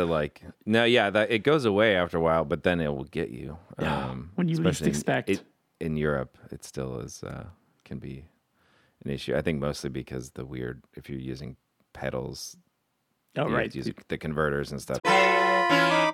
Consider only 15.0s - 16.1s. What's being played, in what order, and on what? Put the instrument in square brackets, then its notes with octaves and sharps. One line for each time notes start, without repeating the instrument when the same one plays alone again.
[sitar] F#3 A4 B4 [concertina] F4 B5
[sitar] E3 C#4 E4
[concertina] D#4 B5 D6